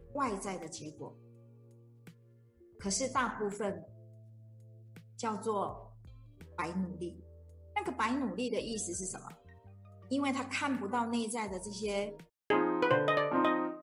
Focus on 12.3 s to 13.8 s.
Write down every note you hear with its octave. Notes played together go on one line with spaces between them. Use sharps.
F3 C4 D#4 G#4
B4
D3 C5
D#5
D5
F3 C4 D#4
D#5